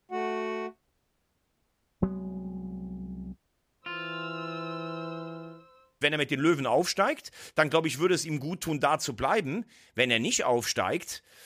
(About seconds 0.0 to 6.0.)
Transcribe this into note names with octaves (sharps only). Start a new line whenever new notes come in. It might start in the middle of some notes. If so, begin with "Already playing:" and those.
A3 F#4 F#5
C2 F#3 G#3 B3
E3 F4 C5 E6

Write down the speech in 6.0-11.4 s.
Wenn er mit den Löwen aufsteigt, dann glaube ich, würde es ihm gut tun, da zu bleiben. Wenn er nicht aufsteigt,